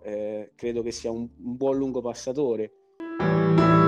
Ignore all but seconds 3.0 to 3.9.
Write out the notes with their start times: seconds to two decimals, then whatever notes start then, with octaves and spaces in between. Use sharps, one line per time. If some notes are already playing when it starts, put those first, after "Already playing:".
Already playing: E4
3.19 A2 E3 G3
3.58 A2 E3 G3 E4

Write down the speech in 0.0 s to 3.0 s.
eh, credo che sia un, un buon lungo passatore